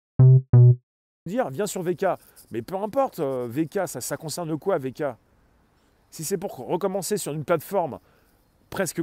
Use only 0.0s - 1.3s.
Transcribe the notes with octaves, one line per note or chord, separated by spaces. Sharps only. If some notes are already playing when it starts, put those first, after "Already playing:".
C3
B2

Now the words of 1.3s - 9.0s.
dire viens sur VK. Mais peu importe, euh, VK, ça, ça concerne quoi VK Si c'est pour recommencer sur une plateforme presque